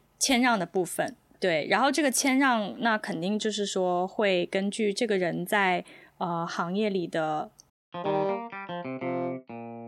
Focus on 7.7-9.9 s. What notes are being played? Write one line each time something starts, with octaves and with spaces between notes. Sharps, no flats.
F3
D#3 G3
A#3
G3
F3
C3
C3 F3
A#2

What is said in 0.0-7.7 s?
谦让的部分，对。然后这个谦让，那肯定就是说会根据这个人在呃行业里的。